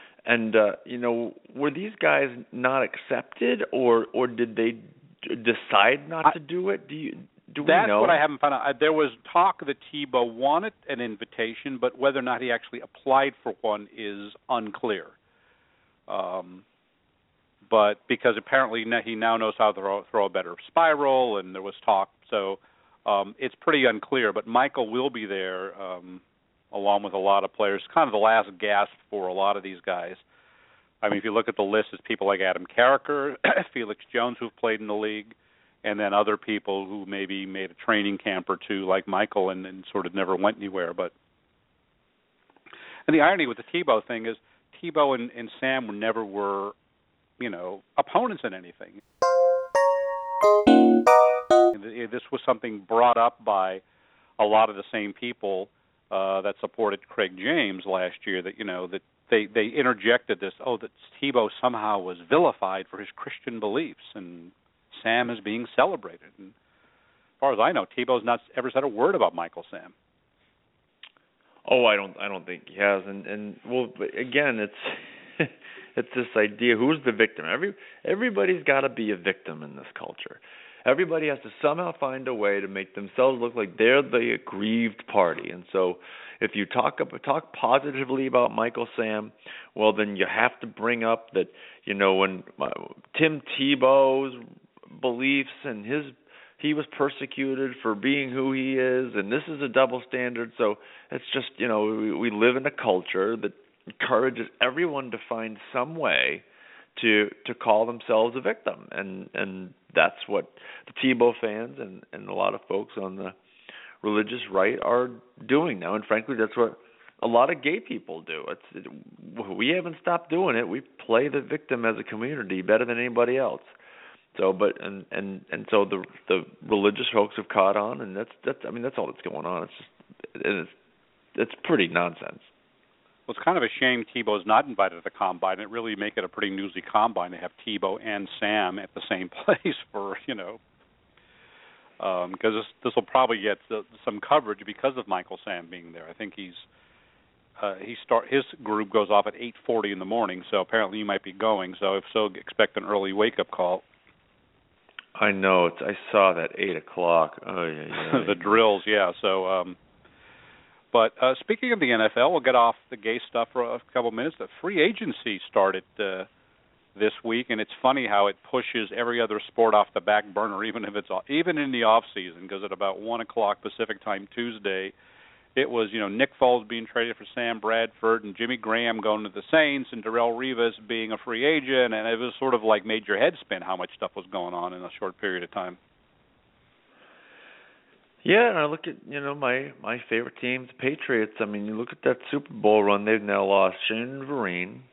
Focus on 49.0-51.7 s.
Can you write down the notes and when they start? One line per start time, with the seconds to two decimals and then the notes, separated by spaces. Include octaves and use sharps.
49.22 C5 F5
49.75 C#5 A#5
50.41 G#4 D#5 C6
50.67 A#3 C#4 D#4 F4 F#5
51.07 B4 D#5 F#5 A#5 D6 D#6
51.51 F4 D#5 F#5